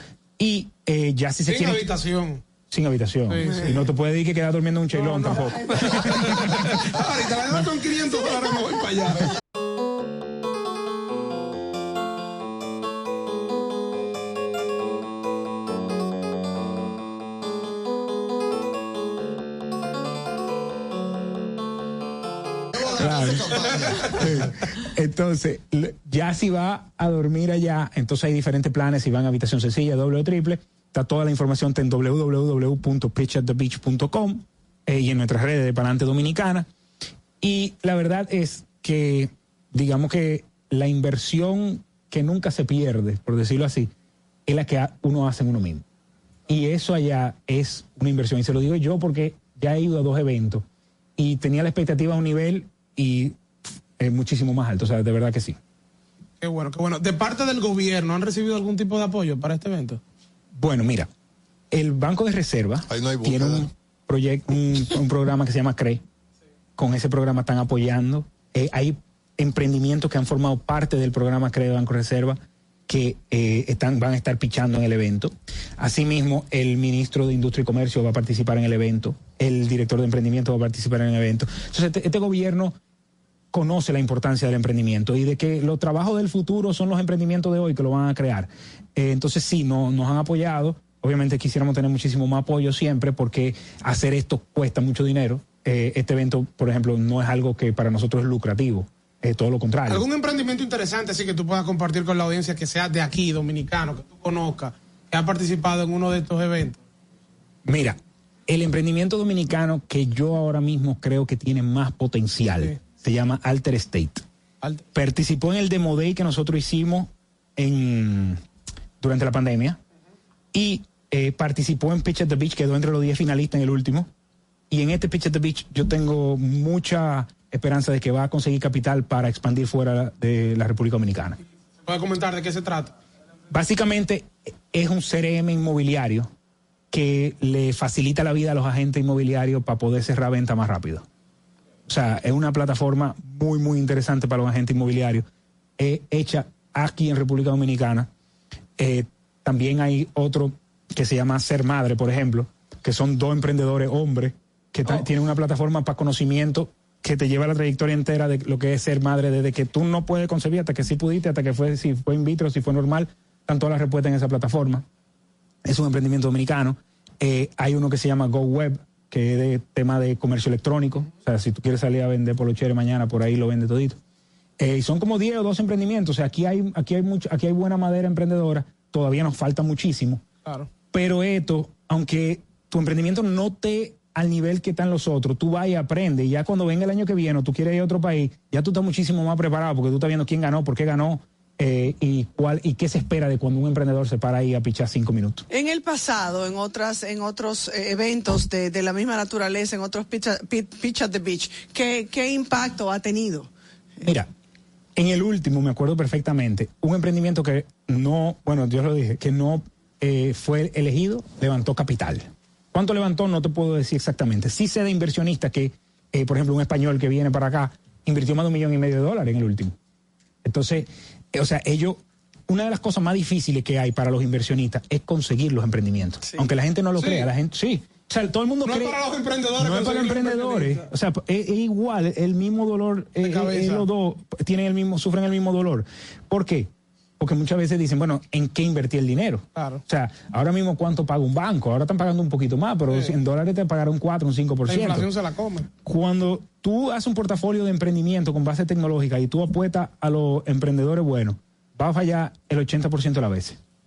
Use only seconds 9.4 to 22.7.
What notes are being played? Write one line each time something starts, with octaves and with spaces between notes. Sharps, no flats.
G#3 C#5
B3
D2
D2
A3 B4
G#4
A3 F#4
G#4
A3
B2
F3
F2
F3 D5
A3 F5
F3
A2
A2 D5
A3 C#5
A2 B4
G#3
B3
G#3
G#2
G#2 D5
G#2 C#5
F5
G#2 D5
C#5
A2
A2
A2 B4
A2
F#2 A4
F#2 G#4
F#4
F#2
G#4
F#2
D4
A2
A2
A2
A2
G#3 D4
G#3
B3
G#3
B3
G#4
A2 A4
B4
A2 C#5
G#3
D2
D2
D2
F#4
D2 F4
C#4
D3 D4
D4
D2 F4
F#4
D3 B4
D2
F#3
D2
D2
A3
D2
D3
F3 A4
D3 G#4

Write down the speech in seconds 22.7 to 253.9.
Claro. Entonces, ya si va a dormir allá, entonces hay diferentes planes, si van a habitación sencilla, doble o triple Está toda la información en www.pitchatthebeach.com eh, y en nuestras redes de Palante Dominicana. Y la verdad es que, digamos que la inversión que nunca se pierde, por decirlo así, es la que uno hace en uno mismo. Y eso allá es una inversión. Y se lo digo yo porque ya he ido a dos eventos y tenía la expectativa a un nivel y es muchísimo más alto. O sea, de verdad que sí. Qué bueno, qué bueno. De parte del gobierno, ¿han recibido algún tipo de apoyo para este evento? Bueno, mira, el Banco de Reserva tiene un, proyecto, un, programa que se llama CRE. Con ese programa están apoyando. Eh, hay emprendimientos que han formado parte del programa CRE de Banco de Reserva que eh, están, van a estar pichando en el evento. Asimismo, el ministro de Industria y Comercio va a participar en el evento, el director de emprendimiento va a participar en el evento. Entonces, este, este gobierno conoce la importancia del emprendimiento y de que los trabajos del futuro son los emprendimientos de hoy que lo van a crear. Eh, entonces sí, no, nos han apoyado. Obviamente quisiéramos tener muchísimo más apoyo siempre porque hacer esto cuesta mucho dinero. Eh, este evento, por ejemplo, no es algo que para nosotros es lucrativo. Todo lo contrario. ¿Algún emprendimiento interesante así que tú puedas compartir con la audiencia que sea de aquí, dominicano, que tú conozcas, que ha participado en uno de estos eventos? Mira, el emprendimiento dominicano que yo ahora mismo creo que tiene más potencial se llama Alter State. Participó en el Demo Day que nosotros hicimos en, durante la pandemia y eh, participó en Pitch at the Beach, quedó entre los 10 finalistas en el último. Y en este Pitch at the Beach yo tengo mucha esperanza de que va a conseguir capital para expandir fuera de la República Dominicana. ¿Puede comentar de qué se trata? Básicamente es un CRM inmobiliario que le facilita la vida a los agentes inmobiliarios para poder cerrar venta más rápido. O sea, es una plataforma muy, muy interesante para los agentes inmobiliarios, hecha aquí en República Dominicana. Eh, también hay otro que se llama Ser Madre, por ejemplo, que son dos emprendedores hombres que oh. tienen una plataforma para conocimiento que te lleva la trayectoria entera de lo que es ser madre, desde que tú no puedes concebir hasta que sí pudiste, hasta que fue, si fue in vitro, si fue normal, están todas las respuestas en esa plataforma. Es un emprendimiento dominicano. Eh, hay uno que se llama Go Web, que es de tema de comercio electrónico. O sea, si tú quieres salir a vender polocheres mañana, por ahí lo vende todito. Eh, y son como 10 o 12 emprendimientos. O sea, aquí hay, aquí hay mucho, aquí hay buena madera emprendedora. Todavía nos falta muchísimo. Claro. Pero esto, aunque tu emprendimiento no te al nivel que están los otros, tú vas y aprendes. Y ya cuando venga el año que viene o tú quieres ir a otro país, ya tú estás muchísimo más preparado porque tú estás viendo quién ganó, por qué ganó. Eh, y cuál y qué se espera de cuando un emprendedor se para ahí a pichar cinco minutos. En el pasado, en otras, en otros eh, eventos de, de la misma naturaleza, en otros pitch, at- Pi- Pitch at the Beach, ¿qué, qué impacto ha tenido? Mira, en el último me acuerdo perfectamente, un emprendimiento que no, bueno, yo lo dije, que no eh, fue elegido, levantó capital. ¿Cuánto levantó? No te puedo decir exactamente. Sí sé de inversionistas que, eh, por ejemplo, un español que viene para acá invirtió más de un millón y medio de dólares en el último. Entonces, o sea, ellos, una de las cosas más difíciles que hay para los inversionistas es conseguir los emprendimientos. Aunque la gente no lo Sí. crea, la gente, sí. O sea, todo el mundo No es cree. para los emprendedores No es para los emprendedores. O sea, es, es igual, el mismo dolor, eh, cabeza. eh, los dos tienen el mismo, sufren el mismo dolor. ¿Por qué? Porque muchas veces dicen, bueno, ¿en qué invertí el dinero? Claro. O sea, ahora mismo cuánto paga un banco, ahora están pagando un poquito más, pero Sí. en dólares te pagaron un 4, un 5%. La inflación se la come. Cuando tú haces un portafolio de emprendimiento con base tecnológica y tú apuestas a los emprendedores buenos, va a fallar el 80% de las veces.